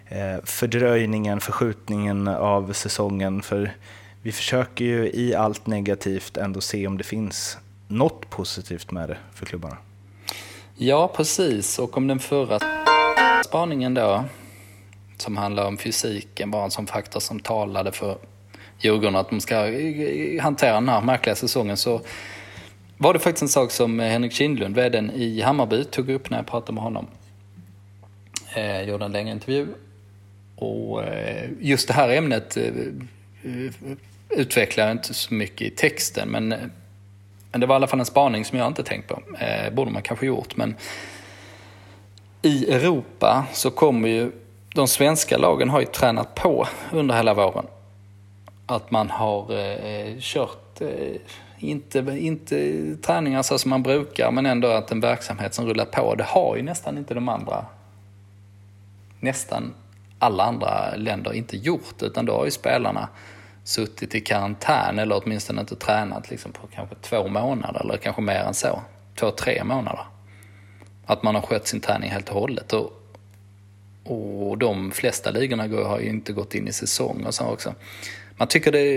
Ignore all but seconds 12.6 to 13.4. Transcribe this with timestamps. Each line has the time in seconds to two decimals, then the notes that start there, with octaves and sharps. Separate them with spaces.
12.61 D#4
12.86 D#4 A#4 F5 C6
13.17 A#3 C4 F#5 A#5